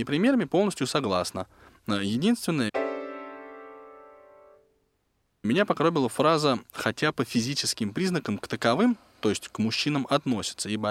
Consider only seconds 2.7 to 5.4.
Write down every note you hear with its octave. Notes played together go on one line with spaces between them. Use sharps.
C#4 D4 G4 A4 C5 E5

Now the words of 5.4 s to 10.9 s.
меня покоробила фраза «хотя по физическим признакам к таковым», то есть к мужчинам относятся. Ибо,